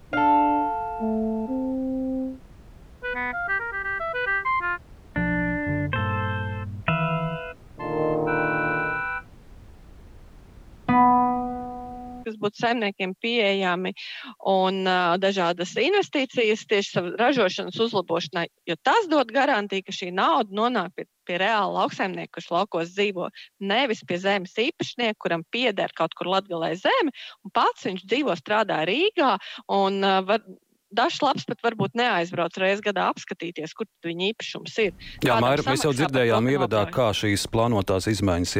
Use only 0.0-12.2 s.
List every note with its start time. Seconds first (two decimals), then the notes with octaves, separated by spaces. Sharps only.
0.13 D4 A4 F5
1.01 A3
1.48 C4
3.04 B4
3.15 B3
3.33 F5
3.48 G4
3.60 A#4
3.72 G4
3.84 G4
4.00 E5
4.14 B4
4.26 G4
4.45 C6
4.62 F4
5.16 B1 F3 D4
5.66 F#1 D3
5.93 G2 A#2 A4 C5
6.88 D#3 E3 B4 E5 F5
7.79 A#2 D3 D#3 A5 C6
8.27 B4 G5 E6
10.88 B3